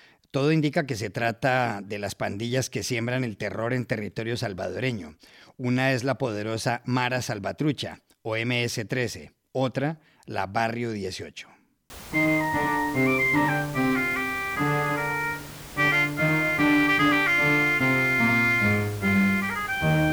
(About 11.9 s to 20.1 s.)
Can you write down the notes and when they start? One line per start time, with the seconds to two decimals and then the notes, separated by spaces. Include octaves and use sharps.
12.14 D#3 D#4 C6
12.27 C6
12.41 A#5
12.54 D3 D4
12.95 C3 C4 C6
13.07 D6
13.19 C6
13.35 D3 D4 A#5
13.49 G5
13.75 C3 C4 G4
13.96 F4
14.16 G4
14.56 D3 D4 G#4
14.97 A#4
15.77 D3 D4 G4
15.92 F4
16.18 D#3 D#4 F4
16.59 D3 D4 G4
16.88 G4
16.99 D3 D4 G#4
17.12 G4
17.27 F4
17.39 D3 D4
17.80 C3 C4 F4
18.21 A#2 A#3
18.61 G#2 G#3
19.01 G2 G3 F4
19.42 G4
19.50 A#4
19.55 G#4
19.68 G5
19.82 D#2 D#3